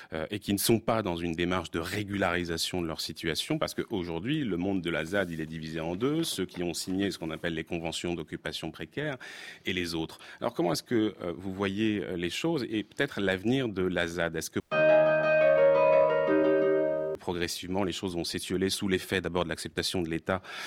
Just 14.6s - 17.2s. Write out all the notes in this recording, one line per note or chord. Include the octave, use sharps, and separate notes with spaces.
D#2 D#3 D#5 G5
E5 G#5
D#5 G5
D#5 G5
C#5 E5
A#4 C#5
B4 D#5
C#5 E5
A#4 C#5
D#4 G4
D#4 G4
D#4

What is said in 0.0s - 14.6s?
et qui ne sont pas dans une démarche de régularisation de leur situation parce qu'aujourd'hui, le monde de l'Azad, il est divisé en deux, ceux qui ont signé ce qu'on appelle les conventions d'occupation précaire et les autres. Alors comment est-ce que vous voyez les choses et peut-être l'avenir de l'Azad Est-ce que